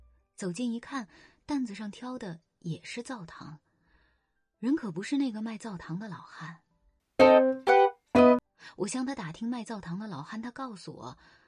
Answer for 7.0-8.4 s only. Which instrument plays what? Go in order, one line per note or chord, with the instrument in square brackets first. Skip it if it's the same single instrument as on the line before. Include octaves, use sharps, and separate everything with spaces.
[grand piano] C4 [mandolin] D#4 A4 D#5 G5
[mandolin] G4 B4 F#5
[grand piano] B3 [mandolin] E4 B4 D#5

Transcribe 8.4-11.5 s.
我向他打听卖灶糖的老汉，他告诉我。